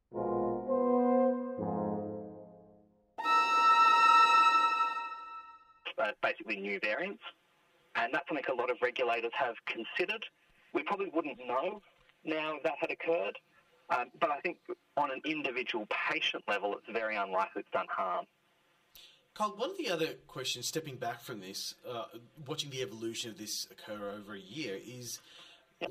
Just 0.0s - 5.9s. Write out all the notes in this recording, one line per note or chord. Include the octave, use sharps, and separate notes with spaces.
A#1 B2 G#3 F4 A#4 C5
B3 C5
F2 G#2 F3
A#5 E6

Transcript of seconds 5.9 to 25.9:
uh, basically new variants. And that's something a lot of regulators have considered. We probably wouldn't know now if that had occurred. Um, but I think on an individual patient level, it's very unlikely it's done harm. Carl, one of the other questions, stepping back from this, uh, watching the evolution of this occur over a year, is Yep.